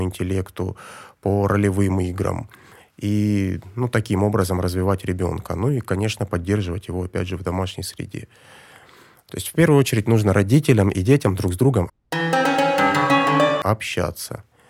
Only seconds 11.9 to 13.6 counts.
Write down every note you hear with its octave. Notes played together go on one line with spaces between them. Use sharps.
E3
C4
C#4
C#4
G2
C#3
C#4
D3
D5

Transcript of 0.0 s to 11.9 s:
интеллекту, по ролевым играм. И ну, таким образом развивать ребенка. Ну и, конечно, поддерживать его, опять же, в домашней среде. То есть в первую очередь нужно родителям и детям друг с другом